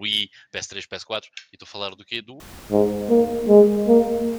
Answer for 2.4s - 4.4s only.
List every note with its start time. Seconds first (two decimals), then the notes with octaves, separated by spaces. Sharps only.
2.71 G#2
3.10 A#3
3.49 G#3
3.88 A#3